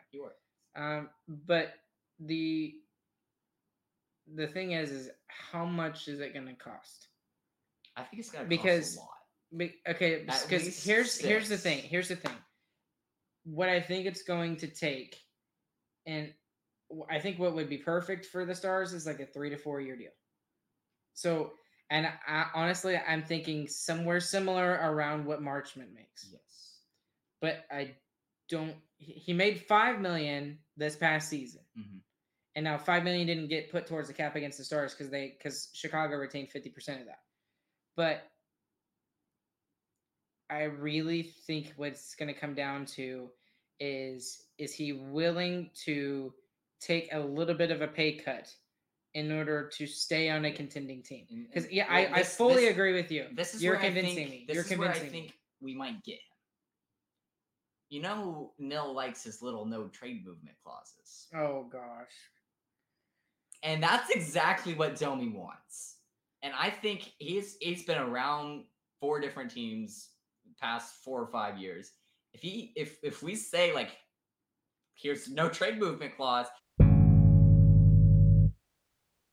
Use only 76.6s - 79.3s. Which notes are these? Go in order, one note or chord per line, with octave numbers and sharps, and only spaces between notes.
G#1 F#2 C#3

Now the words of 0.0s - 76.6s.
you are. Um, but the the thing is, is how much is it going to cost? I think it's gonna Because- cost a lot. Be- okay, because here's here's the thing. Here's the thing. What I think it's going to take, and I think what would be perfect for the Stars is like a three to four year deal. So, and I, honestly, I'm thinking somewhere similar around what Marchment makes. Yes. But I don't. He made five million this past season, Mhm. and now five million didn't get put towards the cap against the Stars because they because Chicago retained fifty percent of that. But I really think what's going to come down to is is he willing to take a little bit of a pay cut in order to stay on a contending team? Because yeah, well, I, I fully this- agree with you. This is You're convincing think, me. This You're is where I convincing me. think we might get him. You know, Nill likes his little no trade movement clauses, Oh gosh. and that's exactly what Domi wants. And I think he's he's been around four different teams past four or five years. If he if if we say like here's no trade movement clause.